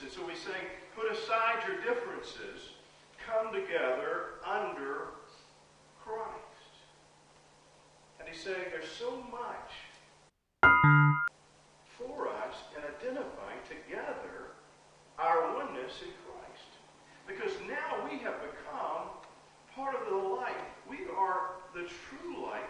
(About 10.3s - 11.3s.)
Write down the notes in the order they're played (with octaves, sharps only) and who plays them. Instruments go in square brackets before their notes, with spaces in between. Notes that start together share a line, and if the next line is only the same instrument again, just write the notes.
[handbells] B5 D#6 C7 [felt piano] F6
[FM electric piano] D3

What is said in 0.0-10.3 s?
And so he's saying, put aside your differences, come together under Christ. And he's saying there's so much